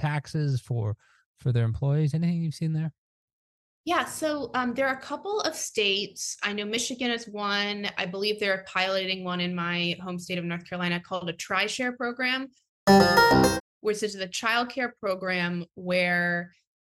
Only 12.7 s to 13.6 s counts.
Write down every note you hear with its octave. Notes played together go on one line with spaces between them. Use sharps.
G3
F3
A#4
C2
C5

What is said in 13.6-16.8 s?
which is the child care program where